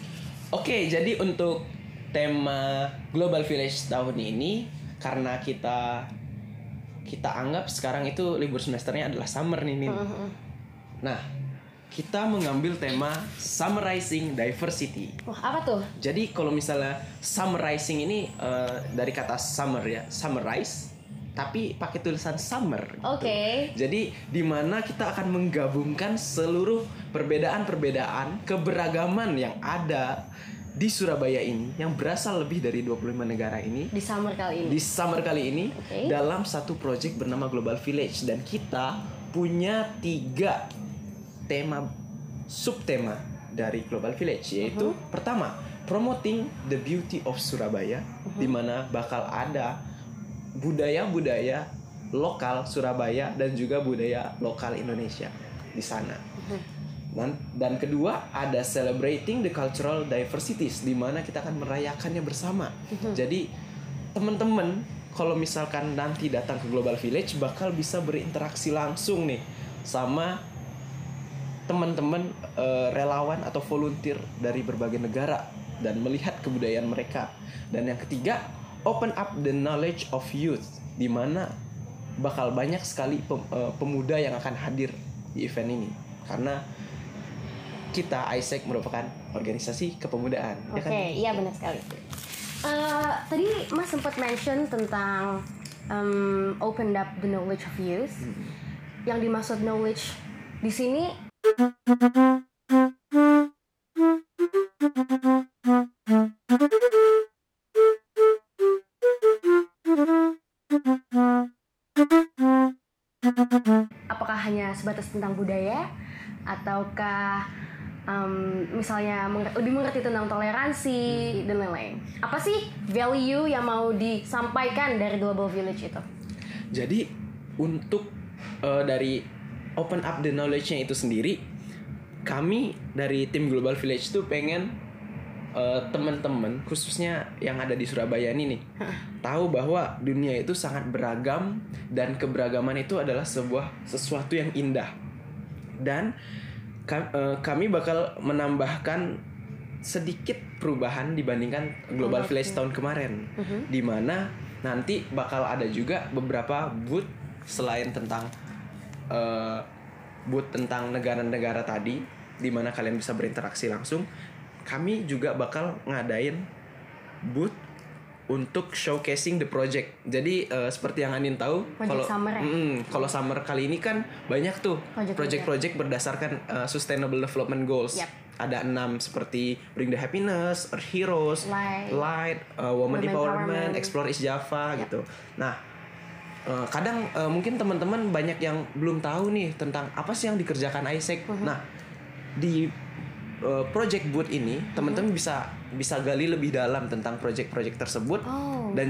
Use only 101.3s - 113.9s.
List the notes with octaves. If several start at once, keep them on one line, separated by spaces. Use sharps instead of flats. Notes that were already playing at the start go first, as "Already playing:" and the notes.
A4
B3
B3
B3
C4
C4
D4
E4
F4
G4
D4
C4
C4
C4
B3
A3
B3
D4
A4
B4
A4
A4
A4
G4
B4
A4
F4
E4
D4
E4
D4
C4
B3
D4
E4
C4
B3
B3
B3
A3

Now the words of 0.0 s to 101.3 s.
Oke, jadi untuk tema Global Village tahun ini karena kita kita anggap sekarang itu libur semesternya adalah summer nih, Nin. Nah, kita mengambil tema Summarizing Diversity. Wah, apa tuh? Jadi kalau misalnya summarizing ini eh, dari kata summer ya, summarize, tapi pakai tulisan summer. gitu. Oke. Jadi di mana kita akan menggabungkan seluruh perbedaan-perbedaan keberagaman yang ada di Surabaya ini yang berasal lebih dari 25 negara ini Di summer kali ini. di summer kali ini Oke. dalam satu project bernama Global Village dan kita punya tiga tema subtema dari Global Village yaitu pertama promoting the beauty of Surabaya di mana bakal ada budaya-budaya lokal Surabaya dan juga budaya lokal Indonesia di sana. Dan, dan kedua ada celebrating the cultural diversities di mana kita akan merayakannya bersama. Jadi teman-teman kalau misalkan nanti datang ke Global Village bakal bisa berinteraksi langsung nih sama teman-teman eh, relawan atau volunteer dari berbagai negara dan melihat kebudayaan mereka. Dan yang ketiga, open up the knowledge of youth di mana bakal banyak sekali pem- eh, pemuda yang akan hadir di event ini karena kita ISEC merupakan organisasi kepemudaan Oke, ya kan? iya benar sekali. Eh, tadi Mas sempat mention tentang um, open up the knowledge of youth. Yang dimaksud knowledge di sini